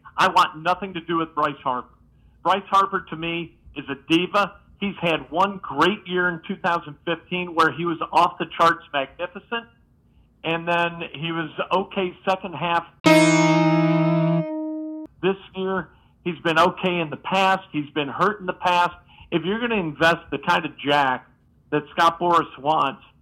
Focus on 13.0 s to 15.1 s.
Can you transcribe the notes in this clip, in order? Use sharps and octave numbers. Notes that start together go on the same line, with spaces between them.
E3 D#4